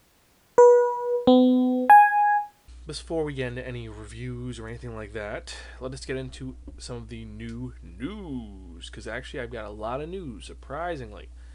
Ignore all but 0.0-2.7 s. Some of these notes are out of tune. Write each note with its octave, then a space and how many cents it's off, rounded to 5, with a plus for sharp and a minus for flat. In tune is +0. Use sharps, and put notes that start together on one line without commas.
B4 -30
B3 +40
G#5 -5